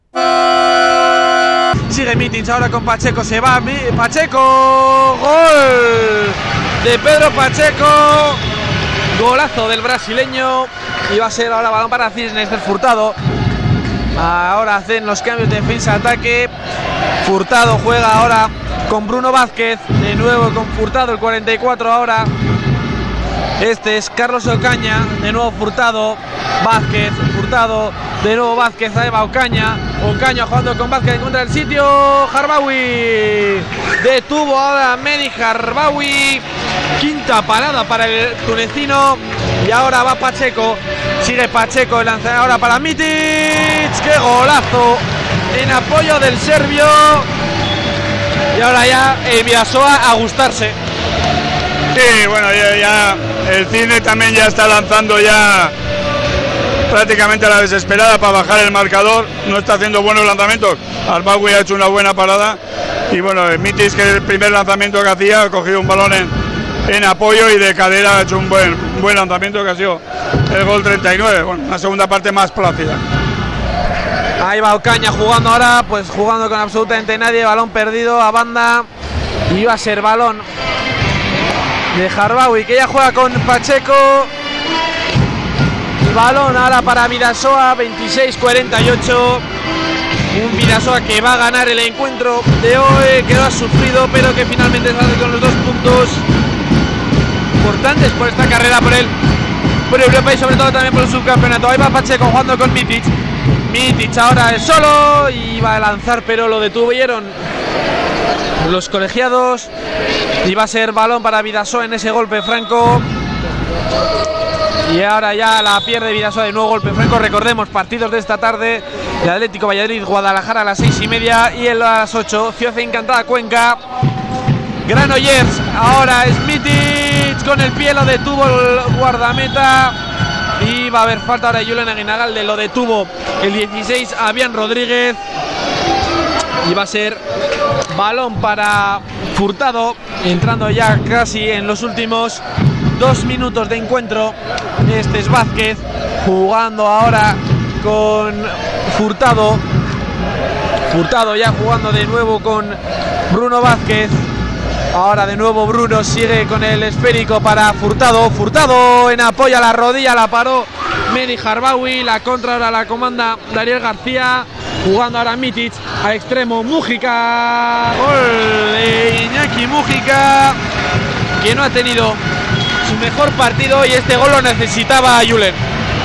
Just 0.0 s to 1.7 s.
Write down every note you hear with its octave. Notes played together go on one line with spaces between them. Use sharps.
C4 F4 E5 F#5 D6 F#6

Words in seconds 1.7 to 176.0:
sigue Mitic, ahora con Pacheco, se va Pacheco, gol de Pedro Pacheco, golazo del brasileño, y va a ser ahora balón para Cisnes del Furtado, ahora hacen los cambios de defensa-ataque, Furtado juega ahora con Bruno Vázquez, de nuevo con Furtado el 44 ahora, este es Carlos Ocaña, de nuevo Furtado, Vázquez, Furtado, de nuevo Vázquez, ahí va Ocaña, Ocaña jugando con Vázquez contra el sitio, Harbawi, detuvo ahora Medi Harbawi, quinta parada para el tunecino. Y ahora va Pacheco, sigue Pacheco, el lanzador ahora para Mitic, qué golazo en apoyo del serbio. Y ahora ya el Vidasoa a gustarse. Sí, bueno, ya el cine también ya está lanzando ya prácticamente a la desesperada para bajar el marcador. No está haciendo buenos lanzamientos. Arbawi ha hecho una buena parada. Y bueno, Mitis, que el primer lanzamiento que hacía, ha cogido un balón en, en apoyo y de cadera ha hecho un buen, buen lanzamiento que ha sido el gol 39. Bueno, una segunda parte más plácida. Ahí va Ocaña jugando ahora, pues jugando con absolutamente nadie, balón perdido a banda. Va a ser balón de Harbawi que ya juega con Pacheco. Balón ahora para Vidasoa, 26-48. Un Vidasoa que va a ganar el encuentro de hoy, que lo ha sufrido, pero que finalmente sale con los dos puntos importantes por esta carrera por él, por Europa y sobre todo también por el subcampeonato. Ahí va Pacheco jugando con Mitic. Mitic ahora es solo y va a lanzar, pero lo detuvieron los colegiados. Y va a ser balón para Vidasoa en ese golpe franco. Y ahora ya la pierde Vidasoa de nuevo golpe franco. Recordemos, partidos de esta tarde. El Atlético Valladolid, Guadalajara a las seis y media y el a las 8. Ciudad Encantada, Cuenca. Granollers, ahora Smithic con el pie lo detuvo el guardameta. Y va a haber falta ahora de Julián Aguinagalde, lo detuvo el 16 Avian Rodríguez. Y va a ser balón para Furtado, entrando ya casi en los últimos dos minutos de encuentro. Este es Vázquez jugando ahora con Furtado. Furtado ya jugando de nuevo con Bruno Vázquez. Ahora de nuevo Bruno sigue con el esférico para Furtado. Furtado en apoyo la rodilla, la paró Medi Harbawi. La contra ahora la comanda Daniel García. Jugando ahora Mitic a extremo Mújica. Gol de Iñaki Mújica. Que no ha tenido su mejor partido y este gol lo necesitaba Julen.